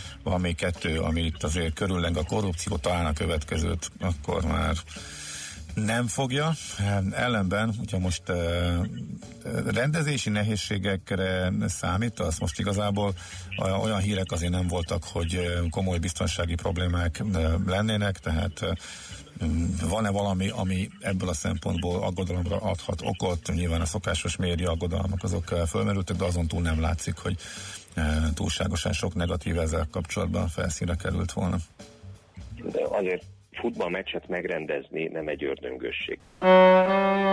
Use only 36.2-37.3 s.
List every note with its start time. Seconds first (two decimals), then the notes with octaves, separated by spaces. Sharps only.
36.43 F#3
36.90 G3